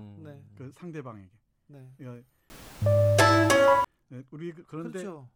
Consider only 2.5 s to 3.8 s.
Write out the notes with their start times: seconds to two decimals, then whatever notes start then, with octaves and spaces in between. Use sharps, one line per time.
2.82 G#2 D5
3.18 E4 A5
3.50 C#4
3.68 B5